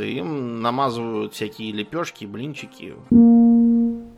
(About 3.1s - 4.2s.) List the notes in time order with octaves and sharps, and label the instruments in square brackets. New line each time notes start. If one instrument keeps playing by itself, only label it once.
[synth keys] A#3